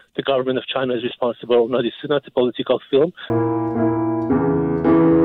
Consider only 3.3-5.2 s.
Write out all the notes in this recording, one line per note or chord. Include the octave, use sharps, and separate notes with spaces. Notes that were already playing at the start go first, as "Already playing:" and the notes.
Already playing: A#2 A#3 E4
A#2 A#3 E4
E2 C#3 E3
E2 C#3 E3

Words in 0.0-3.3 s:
the government of China is responsible or not. It's not a political film,